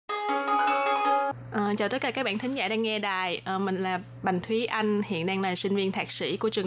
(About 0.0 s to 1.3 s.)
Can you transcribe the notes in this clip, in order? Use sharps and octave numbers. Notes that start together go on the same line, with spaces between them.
G#4
C#4
G#4
F#6
C#4 E6
G#4
D#6
C#4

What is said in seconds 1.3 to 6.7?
À, chào tất cả các bạn thính giả đang nghe đài. À, mình là Bành Thúy Anh, hiện đang là sinh viên thạc sĩ của trường